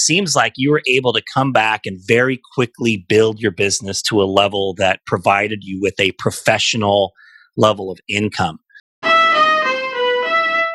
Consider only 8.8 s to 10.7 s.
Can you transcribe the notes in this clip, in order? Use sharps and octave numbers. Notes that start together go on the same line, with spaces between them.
E5
D#5
C5
B4
E5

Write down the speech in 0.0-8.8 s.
seems like you were able to come back and very quickly build your business to a level that provided you with a professional level of income.